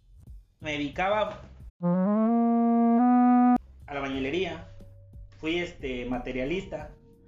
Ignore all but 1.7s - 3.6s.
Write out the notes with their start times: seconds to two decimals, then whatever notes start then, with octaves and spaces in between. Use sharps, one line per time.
1.83 F3
1.95 F#3
2.06 G#3
2.17 A3
2.29 A#3
2.99 B3